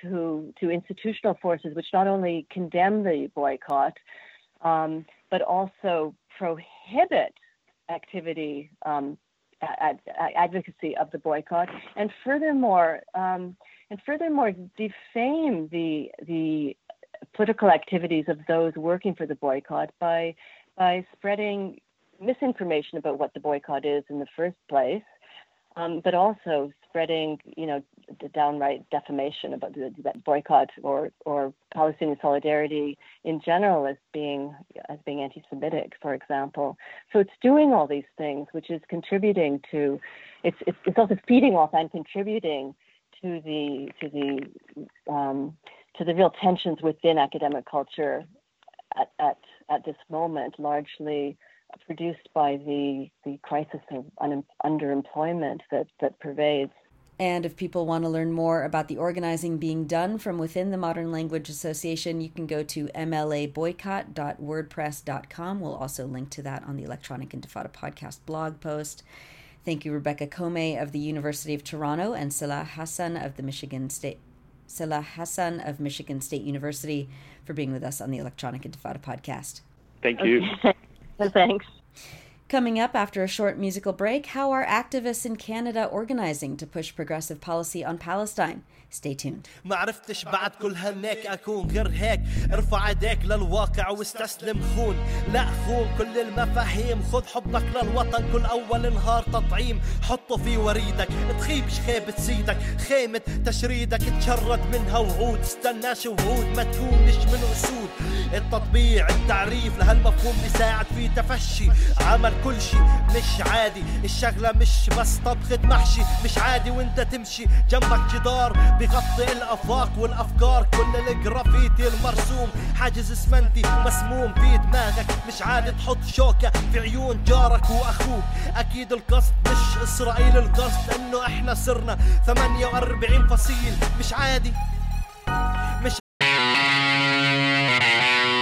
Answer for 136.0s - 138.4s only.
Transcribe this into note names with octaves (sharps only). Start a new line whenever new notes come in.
C#3
B2
C#3
B2
B2
A#2
B2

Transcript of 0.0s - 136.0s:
who, to institutional forces which not only condemn the boycott, um, but also prohibit activity um, ad- advocacy of the boycott, and furthermore, um, and furthermore, defame the the political activities of those working for the boycott by by spreading misinformation about what the boycott is in the first place, um, but also spreading, you know, the downright defamation about the, that boycott or or Palestinian solidarity in general as being as being anti-Semitic, for example. So it's doing all these things, which is contributing to, it's it's, it's also feeding off and contributing to the to the um, to the real tensions within academic culture at at, at this moment, largely produced by the, the crisis of un- underemployment that, that pervades. And if people want to learn more about the organizing being done from within the Modern Language Association, you can go to mlaboycott.wordpress.com. We'll also link to that on the Electronic Intifada podcast blog post. Thank you, Rebecca Comay of the University of Toronto and Salah Hassan of the Michigan State Salah Hassan of Michigan State University for being with us on the Electronic Intifada podcast. Thank you. Thanks. Coming up after a short musical break, how are activists in Canada organizing to push progressive policy on Palestine? Stay tuned. ما عرفتش بعد كل هالنيك اكون غير هيك ارفع ايديك للواقع واستسلم خون لا خون كل المفاهيم خذ حبك للوطن كل اول نهار تطعيم حطه في وريدك تخيبش خيبة سيدك خيمة تشريدك تشرد منها وعود استناش وعود ما تكونش من اسود التطبيع التعريف لهالمفهوم بيساعد في تفشي عمل كل شي مش عادي. الشغلة مش بس طبخة محشي مش عادي وانت تمشي جنبك جدار بغطي الأفاق والأفكار. كل الجرافيتي المرسوم حاجز اسمنتي مسموم في دماغك. مش عادي تحط شوكة في عيون جارك وأخوك. أكيد القصد مش إسرائيل القصد إنه إحنا صرنا 48 فصيل. مش عادي مش